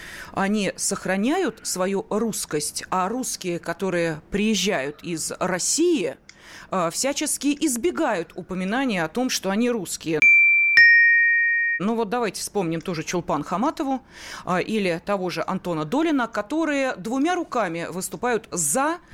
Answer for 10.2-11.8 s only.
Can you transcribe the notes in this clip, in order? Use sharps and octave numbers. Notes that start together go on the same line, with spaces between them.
D7
A#6